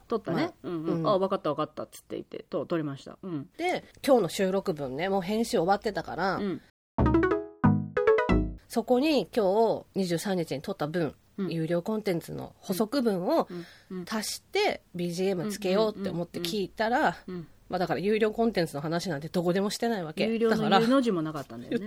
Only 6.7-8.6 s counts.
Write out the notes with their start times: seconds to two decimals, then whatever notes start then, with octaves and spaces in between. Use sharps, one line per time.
6.98 C#2 B2 F#3 A3
7.06 D#4
7.14 E4
7.23 F#4
7.31 E4 G#4
7.64 G#2 D#3 G#3 B3
7.97 G#4 B4
8.07 A4 C#5
8.18 B4 D#5
8.29 G#1 G#2 F#3 B3 E5